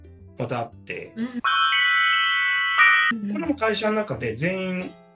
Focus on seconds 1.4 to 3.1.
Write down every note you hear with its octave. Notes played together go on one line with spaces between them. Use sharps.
C#6 E6 F#6 G6 G7
B6 C#7 F#7
E7 G7
D6 D#6 F#6 A#6 D7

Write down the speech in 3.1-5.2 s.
んこれも会社の中で全員、